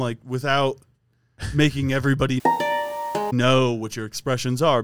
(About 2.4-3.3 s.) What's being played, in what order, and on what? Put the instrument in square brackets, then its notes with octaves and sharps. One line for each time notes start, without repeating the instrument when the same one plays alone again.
[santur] A#5
[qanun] D5
G#3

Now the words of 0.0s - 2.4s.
like without making everybody